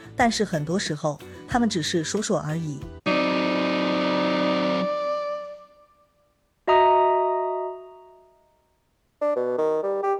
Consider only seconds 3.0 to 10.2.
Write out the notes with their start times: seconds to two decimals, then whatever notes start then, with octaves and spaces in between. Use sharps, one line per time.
3.07 F#3 C4 D#4 D5
6.68 F#4 D#5 E5 A#5 D#6
9.21 D4
9.36 B2
9.58 D#3
9.83 G3
10.03 G4